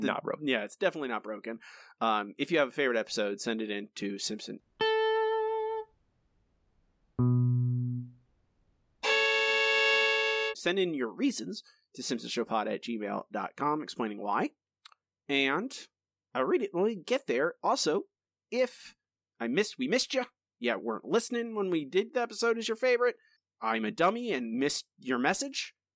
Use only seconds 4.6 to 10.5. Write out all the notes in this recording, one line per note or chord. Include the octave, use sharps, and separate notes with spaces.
A4
B2
A4 C#5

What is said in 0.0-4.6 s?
to- not broken. Yeah, it's definitely not broken. Um, if you have a favorite episode, send it in to Simpson.